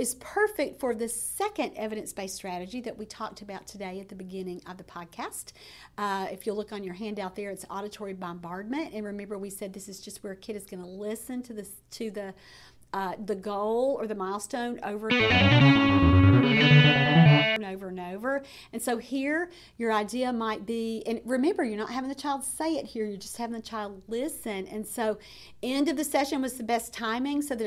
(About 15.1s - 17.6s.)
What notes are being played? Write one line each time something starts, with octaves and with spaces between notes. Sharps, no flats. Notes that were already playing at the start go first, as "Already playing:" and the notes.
B3
A2 A3
F#2 B3
G2 C#4
B2 D4
C#3 C#4
A2
G2
E2
F#2
G2
B2
C#3 B3
A3
D3 B3
D3
D3
C#3
D3
E3
D3 A3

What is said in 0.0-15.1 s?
is perfect for the second evidence based strategy that we talked about today at the beginning of the podcast. Uh, if you look on your handout there, it's auditory bombardment. And remember, we said this is just where a kid is going to listen to this, to the uh, the goal or the milestone over